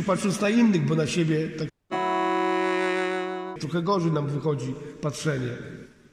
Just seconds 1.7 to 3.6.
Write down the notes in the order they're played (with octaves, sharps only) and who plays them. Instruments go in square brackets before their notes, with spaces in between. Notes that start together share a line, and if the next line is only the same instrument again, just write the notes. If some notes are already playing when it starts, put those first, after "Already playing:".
[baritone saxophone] F#3 [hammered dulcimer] E4 F#4 E5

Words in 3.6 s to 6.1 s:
trochę gorzej nam wychodzi patrzenie.